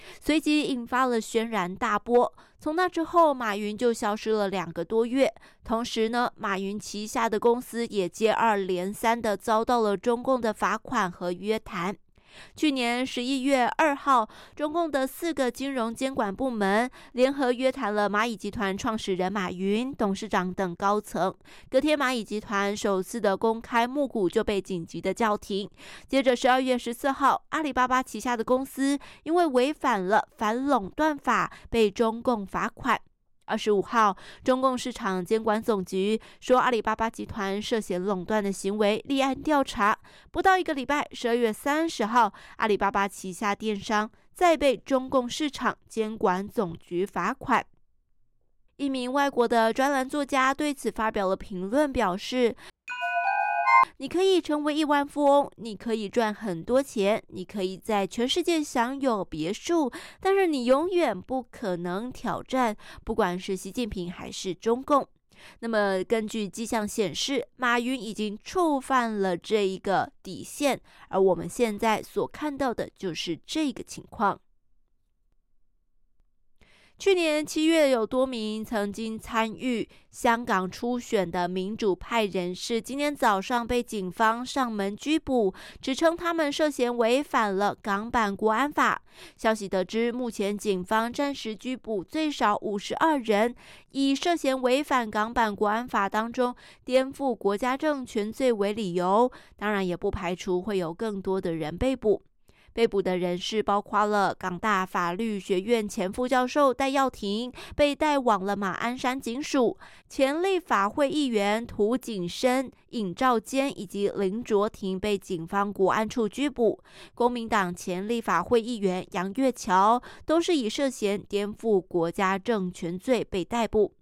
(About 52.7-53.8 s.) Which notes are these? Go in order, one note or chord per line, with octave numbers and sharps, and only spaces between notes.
B5 F#6 D#7
F5
G5 G#5 G6
F5
A#5 C6